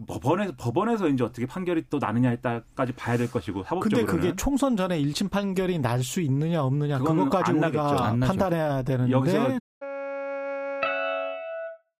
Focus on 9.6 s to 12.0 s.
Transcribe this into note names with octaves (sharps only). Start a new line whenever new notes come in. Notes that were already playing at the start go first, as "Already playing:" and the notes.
C#4
E5 F#5